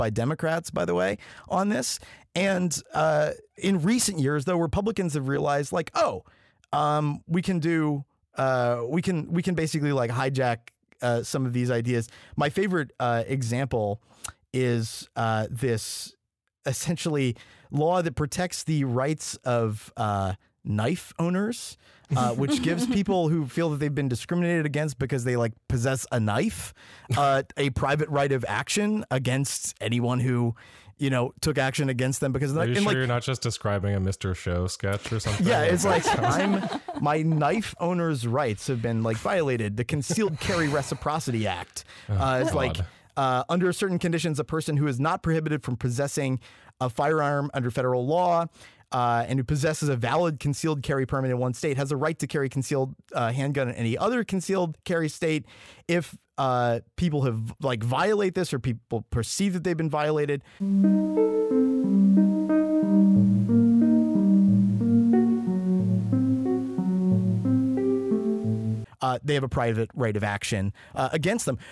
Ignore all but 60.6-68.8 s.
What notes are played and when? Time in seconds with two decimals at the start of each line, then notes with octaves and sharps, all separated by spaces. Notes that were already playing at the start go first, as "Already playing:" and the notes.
Already playing: G3
60.84 D#4
61.17 A4
61.51 C4
61.84 G3
62.17 D#4
62.50 D#4
62.83 G3
63.16 A2
63.49 A#3
63.81 D#4
64.15 G3
64.48 A2
64.81 A#3
65.13 F#4
65.47 F#3
65.80 A2
66.13 C4
66.45 F#4
66.78 F#3
67.12 A2
67.45 C4
67.77 G4
68.11 A3
68.44 A2